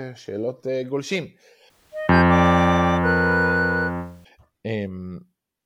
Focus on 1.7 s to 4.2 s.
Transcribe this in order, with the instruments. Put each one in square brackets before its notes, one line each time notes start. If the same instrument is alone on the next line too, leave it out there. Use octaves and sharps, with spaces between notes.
[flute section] D#5
[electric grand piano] F2 [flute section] G4 G#5 G6
[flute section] D5 G5 D6
A#4 B4 F#6